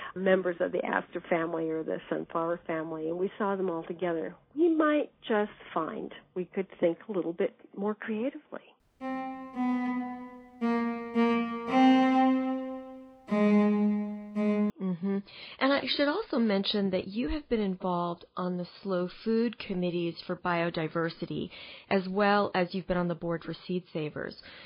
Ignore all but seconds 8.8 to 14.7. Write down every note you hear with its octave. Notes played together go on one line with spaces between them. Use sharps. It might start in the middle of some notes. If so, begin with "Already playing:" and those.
C4
B3
A#3
A#3
C4
G#3
G#3